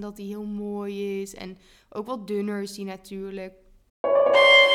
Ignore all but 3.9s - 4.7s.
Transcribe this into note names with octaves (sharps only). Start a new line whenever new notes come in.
C#5
D5
C#5
C6